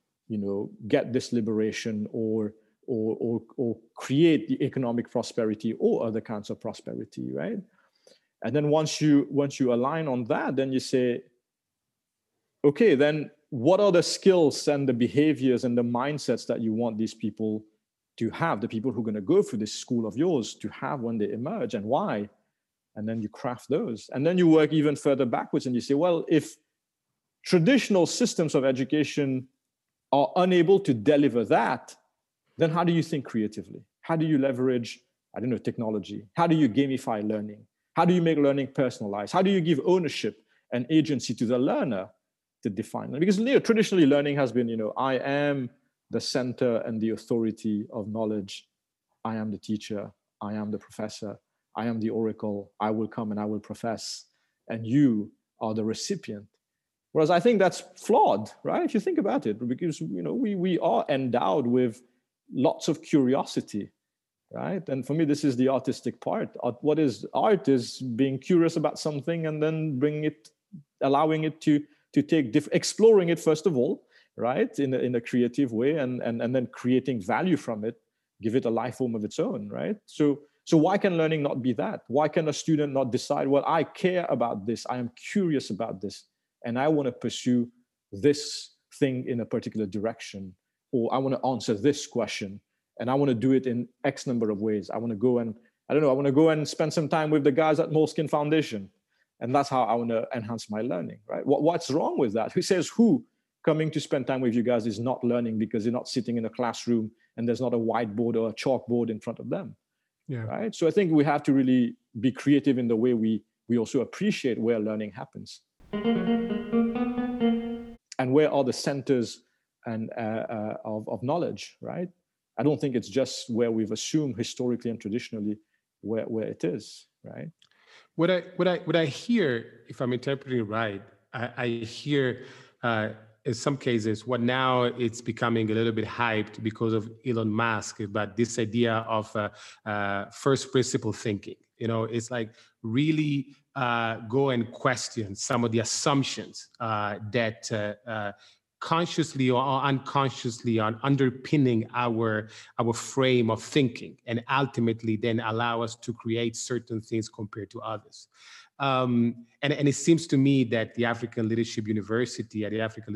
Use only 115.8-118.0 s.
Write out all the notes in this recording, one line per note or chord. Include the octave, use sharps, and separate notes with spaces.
G#3
A#3
F#3
A#3
G#3
A#3
B3
B3
A#3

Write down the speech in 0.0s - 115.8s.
you know get this liberation or or or, or create the economic prosperity or other kinds of prosperity right? And then once you once you align on that then you say okay then what are the skills and the behaviors and the mindsets that you want these people to have the people who are going to go through this school of yours to have when they emerge and why? And then you craft those. And then you work even further backwards and you say well if traditional systems of education are unable to deliver that then how do you think creatively? How do you leverage i don't know technology? How do you gamify learning? How do you make learning personalized? How do you give ownership and agency to the learner to define it because you know, traditionally learning has been you know i am the center and the authority of knowledge. I am the teacher. I am the professor. I am the oracle, I will come and I will profess, and you are the recipient. Whereas I think that's flawed, right? If you think about it, because you know we we are endowed with lots of curiosity, right? And for me, this is the artistic part. What is art is being curious about something and then bringing it, allowing it to to take diff- exploring it first of all, right, in a, in a creative way, and and and then creating value from it, give it a life form of its own, right? So so why can learning not be that? Why can a student not decide, well, I care about this, I am curious about this, and I want to pursue this thing in a particular direction, or I want to answer this question, and I want to do it in X number of ways. I want to go and I don't know, I want to go and spend some time with the guys at Moleskine Foundation. And that's how I want to enhance my learning, right? What, what's wrong with that? Who says who coming to spend time with you guys is not learning because they're not sitting in a classroom and there's not a whiteboard or a chalkboard in front of them? yeah. right so i think we have to really be creative in the way we we also appreciate where learning happens